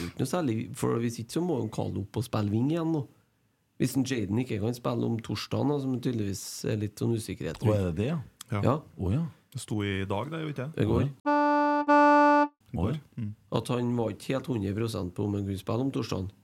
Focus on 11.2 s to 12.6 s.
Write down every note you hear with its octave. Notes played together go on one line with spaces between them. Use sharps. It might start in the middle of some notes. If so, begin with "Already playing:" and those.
D4
D4